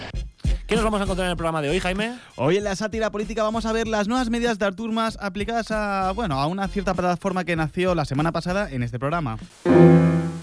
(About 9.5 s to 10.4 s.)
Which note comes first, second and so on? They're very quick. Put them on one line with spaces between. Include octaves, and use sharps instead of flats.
F3 F2 E3